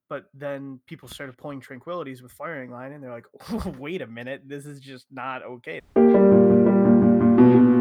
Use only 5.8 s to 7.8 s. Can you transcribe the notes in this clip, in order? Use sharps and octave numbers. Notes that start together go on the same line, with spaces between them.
A#3 G4
G3
A#2
A#2
G3
A#2
A#2
A#2
B2
B2